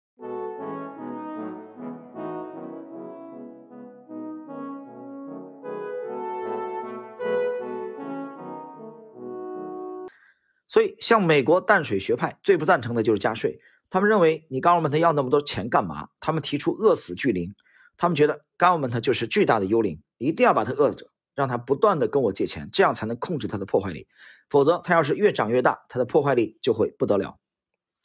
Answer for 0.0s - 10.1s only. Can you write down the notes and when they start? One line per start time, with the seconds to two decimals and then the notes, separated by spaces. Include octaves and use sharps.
0.19 B2 G#3 B3 F#4 A4
0.58 A2 E3 G#3 C#4
0.97 B2 G#3 B3 D#4
1.36 A2 F#3 A3
1.75 C#3 E3 G#3 B3
2.14 A2 E3 A3 D#4 F#4
2.52 D#3 F#3 B3 C#4 E4
2.91 C#3 F#3 B3 C#4 E4
3.30 C#3 G#3 B3
3.69 C#3 G#3 B3
4.08 B2 G#3 B3 D#4
4.47 D#3 G#3 B3 C#4
4.86 B2 A3 C#4
5.25 D#3 F#3 A3
5.64 D#3 F#3 A3 G#4 B4
6.02 C#3 G#3 B3 F#4 A4
6.42 A2 G#3 B3
6.81 B2 A3
7.19 B2 F#3 A3 G#4 B4
7.58 B2 G#3 B3 F#4 A4
7.97 C#3 E3 A3 C#4
8.36 D#3 F#3 B3 D#4
8.75 D#3 A3
9.14 B2 G#3 B3 D#4 F#4
9.53 D#3 F#3 A3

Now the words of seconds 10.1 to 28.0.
所以，像美国淡水学派最不赞成的就是加税。他们认为你 government 要那么多钱干嘛？他们提出饿死巨灵。他们觉得 government 就是巨大的幽灵，一定要把它饿着，让它不断的跟我借钱，这样才能控制它的破坏力。否则，它要是越长越大，它的破坏力就会不得了。